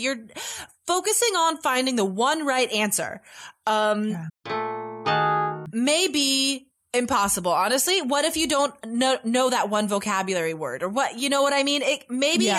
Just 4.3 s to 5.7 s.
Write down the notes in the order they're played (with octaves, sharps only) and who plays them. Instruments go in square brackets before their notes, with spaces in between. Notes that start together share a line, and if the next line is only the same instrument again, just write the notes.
[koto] A#2 A3
[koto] D#3 F#4 A5 [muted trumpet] G#4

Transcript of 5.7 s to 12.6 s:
maybe impossible. Honestly, what if you don't know, know that one vocabulary word or what, you know what I mean? It, maybe yeah.